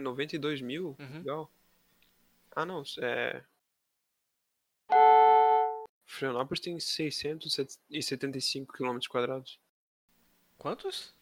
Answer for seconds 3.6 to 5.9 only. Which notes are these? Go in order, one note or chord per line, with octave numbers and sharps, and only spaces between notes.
A4 F#5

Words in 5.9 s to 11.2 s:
Florianópolis tem 675 quilômetros quadrados. Quantos?